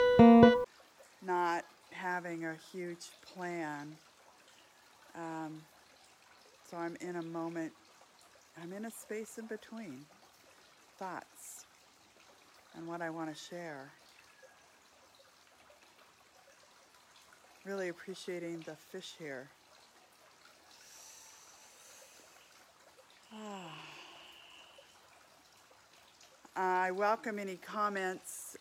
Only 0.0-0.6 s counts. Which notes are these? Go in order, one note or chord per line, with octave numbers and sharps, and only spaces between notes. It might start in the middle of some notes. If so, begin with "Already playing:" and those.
Already playing: B4
A#3
B4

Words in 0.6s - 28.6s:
not having a huge plan. Um, So I'm in a moment, I'm in a space in between thoughts and what I want to share. Really appreciating the fish here. I welcome any comments.